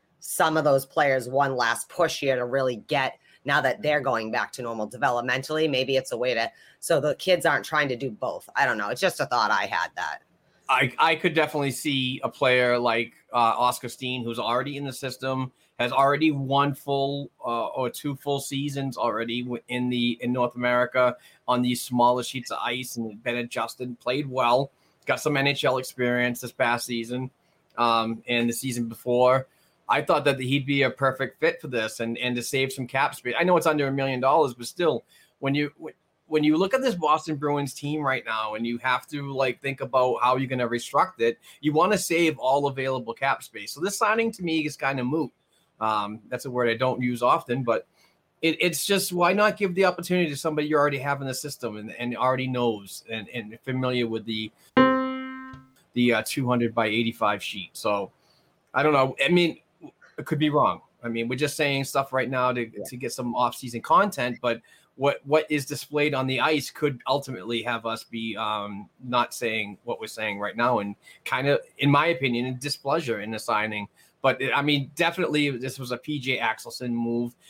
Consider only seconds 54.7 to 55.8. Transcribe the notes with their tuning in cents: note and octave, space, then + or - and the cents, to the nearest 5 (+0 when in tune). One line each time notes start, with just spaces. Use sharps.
C4 +0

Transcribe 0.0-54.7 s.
some of those players one last push here to really get now that they're going back to normal developmentally maybe it's a way to so the kids aren't trying to do both. I don't know. It's just a thought i had that. I, I could definitely see a player like uh, Oskar Steen, who's already in the system, has already one full uh, or two full seasons already in the in North America on these smaller sheets of ice, and been adjusted, played well, got some NHL experience this past season, um, and the season before. I thought that he'd be a perfect fit for this and and to save some cap space. I know it's under a million dollars, but still, when you when you look at this Boston Bruins team right now, and you have to like think about how you're going to restruct it, you want to save all available cap space. So this signing to me is kind of moot. Um, that's a word I don't use often, but it, it's just why not give the opportunity to somebody you already have in the system and, and already knows and, and familiar with the